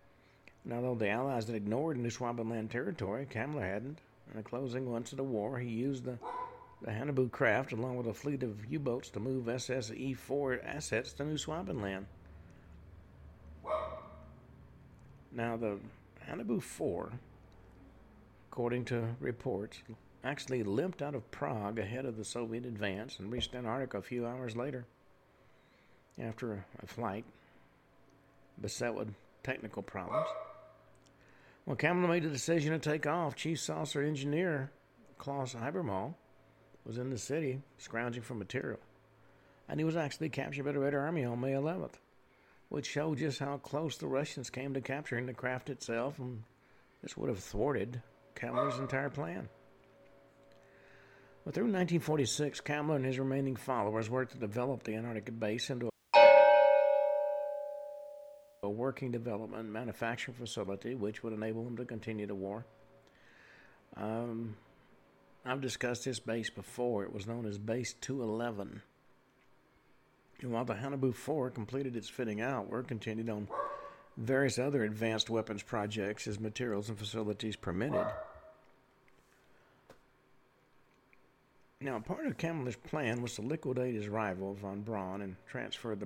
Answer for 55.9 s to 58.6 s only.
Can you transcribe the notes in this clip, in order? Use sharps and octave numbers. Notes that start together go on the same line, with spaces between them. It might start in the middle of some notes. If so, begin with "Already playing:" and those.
C#5 D5 G#5 A#5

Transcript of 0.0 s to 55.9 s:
And although the Allies had ignored New Schwabenland territory, Kammler hadn't. In the closing months of the war, he used the, the Haunebu craft along with a fleet of U boats to move SSE 4 assets to New Schwabenland. Now, the Haunebu 4, according to reports, actually limped out of Prague ahead of the Soviet advance and reached Antarctica a few hours later after a flight beset with technical problems. When Kammler made the decision to take off, Chief Saucer Engineer Klaus Habermohl was in the city scrounging for material, and he was actually captured by the Red Army on May 11th, which showed just how close the Russians came to capturing the craft itself, and this would have thwarted Kammler's entire plan. But through 1946, Kammler and his remaining followers worked to develop the Antarctic base into